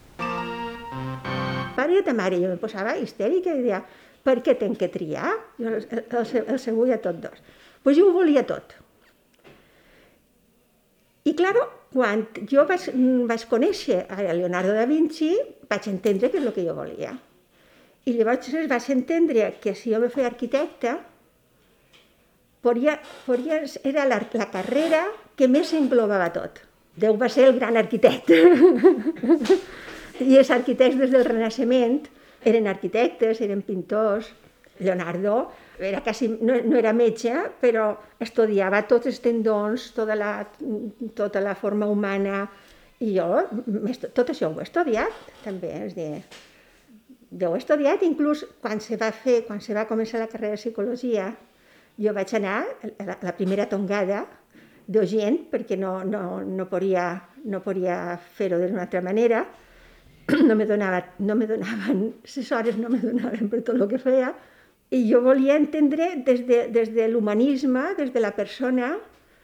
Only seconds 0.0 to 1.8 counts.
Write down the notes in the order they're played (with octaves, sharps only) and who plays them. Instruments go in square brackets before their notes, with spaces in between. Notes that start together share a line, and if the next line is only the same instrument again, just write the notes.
[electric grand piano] F3 D6 E7 [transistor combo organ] A#3
[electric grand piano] A#5
[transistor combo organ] C3
[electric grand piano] G2 F3 [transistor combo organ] C3 G5 C#6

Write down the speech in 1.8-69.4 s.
pare i a ta mare? I jo em posava histèrica i deia, per què tenc que triar? Jo el, el, el, el seu a tots dos. Doncs pues jo ho volia tot. I, claro, quan jo vaig, vaig conèixer a Leonardo da Vinci, vaig entendre què és el que jo volia. I llavors vaig entendre que si jo me feia arquitecta, podria, podria, era la, la carrera que més englobava tot. Déu va ser el gran arquitecte. I els arquitectes des del Renaixement eren arquitectes, eren pintors. Leonardo era quasi, no, no era metge, però estudiava tots els tendons, tota la, tota la forma humana, i jo tot això ho he estudiat, també, és dir, jo ho he estudiat, inclús quan se va fer, quan se va començar la carrera de psicologia, jo vaig anar la, la primera tongada de gent, perquè no, no, no podia, no podia fer-ho d'una altra manera, no me, donava, no me donaven, les hores no me donaven per tot el que feia, i jo volia entendre des de, des de l'humanisme, des de la persona,